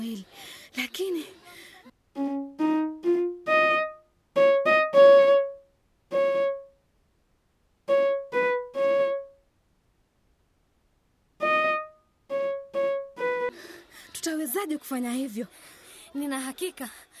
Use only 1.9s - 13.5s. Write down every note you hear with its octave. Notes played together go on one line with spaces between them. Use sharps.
C#4
D#4
F4
D#5
C#5
D#5
C#5
C#5
C#5
B4
C#5
D#5
C#5
C#5
B4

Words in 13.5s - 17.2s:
tutawezaje kufanya hivyo? Nina hakika